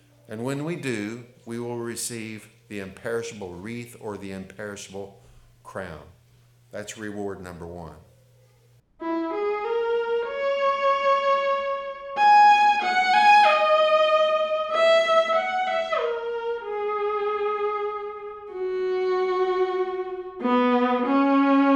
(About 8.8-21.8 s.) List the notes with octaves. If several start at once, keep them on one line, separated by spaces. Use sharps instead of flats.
E4
G#4
A#4
C#5
G#5
F#5
G#5
D#5
E5
F#5
E5
A#4
G#4
F#4
B3
C#4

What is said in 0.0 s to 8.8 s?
And when we do, we will receive the imperishable wreath or the imperishable crown. That's reward number one.